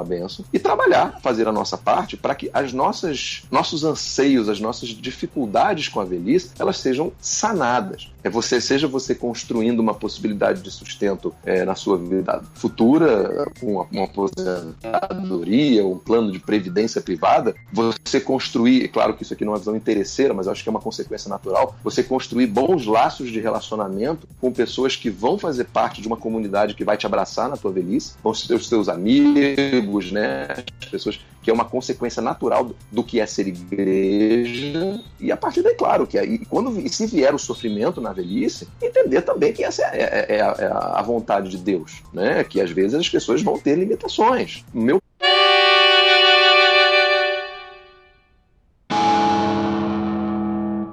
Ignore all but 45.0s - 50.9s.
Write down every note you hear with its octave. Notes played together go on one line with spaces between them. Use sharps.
F#4 G4 D5
G#3 E4 A4 F#5 G#5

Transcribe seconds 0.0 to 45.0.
benção, e trabalhar, fazer a nossa parte para que as nossas nossos anseios, as nossas dificuldades com a velhice, elas sejam sanadas. É você, seja você construindo uma possibilidade de sustento é, na sua vida futura, uma, uma aposentadoria, um plano de previdência privada, você construir, claro que isso aqui não é visão interesseira, mas eu acho que é uma consequência natural, você construir bons laços de relacionamento com pessoas que vão fazer parte de uma comunidade que vai te abraçar na tua velhice, vão ser os seus amigos, né? As pessoas que é uma consequência natural do, que é ser igreja. E a partir daí, claro, que aí, quando se vier o sofrimento na velhice, entender também que essa é, é, é, a, é, a, vontade de Deus, né? Que às vezes as pessoas vão ter limitações. Meu